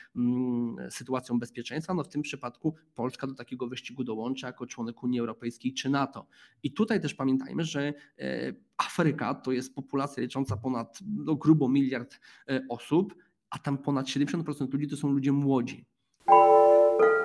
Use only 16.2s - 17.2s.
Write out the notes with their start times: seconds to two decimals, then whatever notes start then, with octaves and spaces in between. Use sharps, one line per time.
16.28 F4 A4 D5 G5 B5
16.99 A4 F5 F6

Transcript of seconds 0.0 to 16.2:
mm, sytuacją bezpieczeństwa. No w tym przypadku Polska do takiego wyścigu dołącza jako członek Unii Europejskiej czy NATO. I tutaj też pamiętajmy, że e, Afryka to jest populacja licząca ponad no, grubo miliard osób, a tam ponad 70% ludzi to są ludzie młodzi